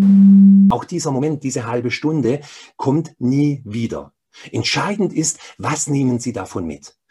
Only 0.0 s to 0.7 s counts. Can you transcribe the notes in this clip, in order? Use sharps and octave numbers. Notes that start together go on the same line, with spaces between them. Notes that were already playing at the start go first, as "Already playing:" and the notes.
Already playing: G3